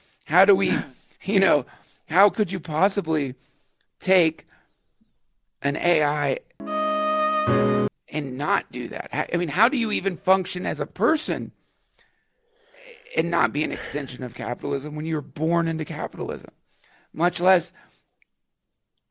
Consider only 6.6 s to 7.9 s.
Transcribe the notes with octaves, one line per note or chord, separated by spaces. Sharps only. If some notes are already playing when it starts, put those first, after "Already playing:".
Already playing: G#3 C#4 E4
D#5
B2 G#3 C#4 G#4 C#5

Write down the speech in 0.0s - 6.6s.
How do we, you know, how could you possibly take an AI